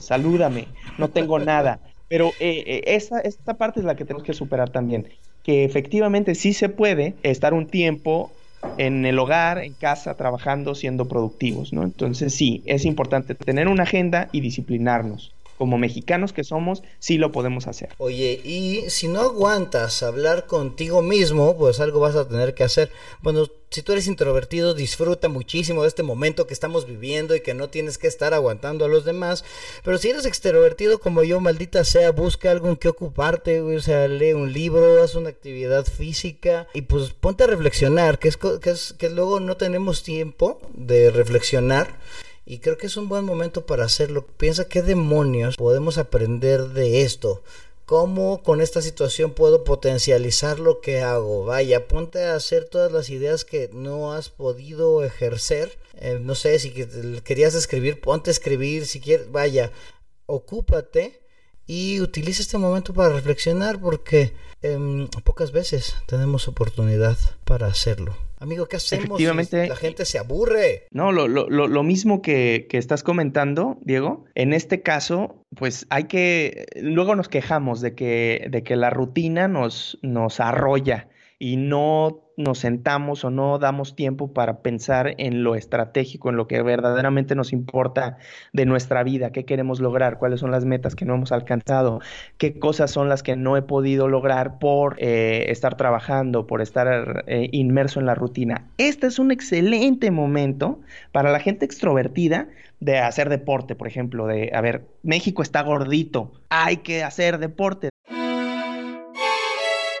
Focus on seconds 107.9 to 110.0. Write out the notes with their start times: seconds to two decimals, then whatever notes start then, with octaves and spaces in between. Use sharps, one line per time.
108.11 B3 E4
109.18 G#4 A4 C5 A5 C#6
109.59 C#5 E5 B6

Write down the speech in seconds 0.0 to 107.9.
Salúdame. No tengo nada. Pero eh, eh, esta, esta parte es la que tenemos que superar también que efectivamente sí se puede estar un tiempo en el hogar, en casa, trabajando, siendo productivos, ¿no? Entonces sí, es importante tener una agenda y disciplinarnos. Como mexicanos que somos, sí lo podemos hacer. Oye, y si no aguantas hablar contigo mismo, pues algo vas a tener que hacer. Bueno, si tú eres introvertido, disfruta muchísimo de este momento que estamos viviendo y que no tienes que estar aguantando a los demás. Pero si eres extrovertido como yo, maldita sea, busca algo en que ocuparte, o sea, lee un libro, haz una actividad física y pues ponte a reflexionar, que es que, es, que luego no tenemos tiempo de reflexionar. Y creo que es un buen momento para hacerlo. Piensa qué demonios podemos aprender de esto. ¿Cómo con esta situación puedo potencializar lo que hago? Vaya, ponte a hacer todas las ideas que no has podido ejercer. Eh, no sé, si querías escribir, ponte a escribir. Si quieres, vaya, ocúpate y utiliza este momento para reflexionar porque em, pocas veces tenemos oportunidad para hacerlo. Amigo, ¿qué hacemos? Efectivamente, la gente se aburre. No, lo, lo, lo mismo que, que, estás comentando, Diego. En este caso, pues hay que. Luego nos quejamos de que, de que la rutina nos, nos arrolla y no nos sentamos o no damos tiempo para pensar en lo estratégico, en lo que verdaderamente nos importa de nuestra vida, qué queremos lograr, cuáles son las metas que no hemos alcanzado, qué cosas son las que no he podido lograr por eh, estar trabajando, por estar eh, inmerso en la rutina. Este es un excelente momento para la gente extrovertida de hacer deporte, por ejemplo, de, a ver, México está gordito, hay que hacer deporte,